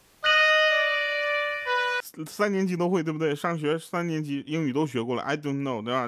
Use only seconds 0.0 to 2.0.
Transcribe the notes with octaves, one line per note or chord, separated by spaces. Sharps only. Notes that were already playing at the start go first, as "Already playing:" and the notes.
D#5 F#6 A#6 D#7 F#7
D5
B4